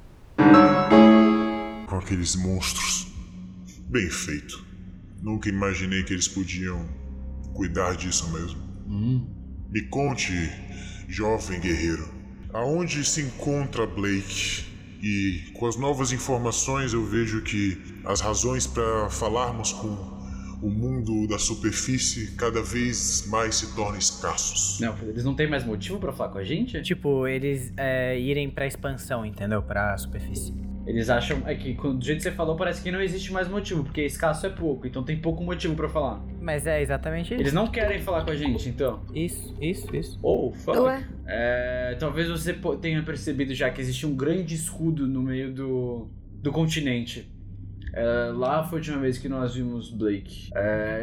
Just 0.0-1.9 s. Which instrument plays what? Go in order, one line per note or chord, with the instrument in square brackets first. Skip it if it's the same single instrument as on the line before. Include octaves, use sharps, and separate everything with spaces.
[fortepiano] G#2 D3 G3
C#5 E6
[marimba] A3 [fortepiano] E4 G#4 C#5